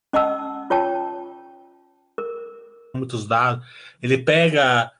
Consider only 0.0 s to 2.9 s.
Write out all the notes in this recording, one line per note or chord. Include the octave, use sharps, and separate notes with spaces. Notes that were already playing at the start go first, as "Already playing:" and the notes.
C#4 D#5 F#5 A5 E6
F4 C#5 G5 A5
A#4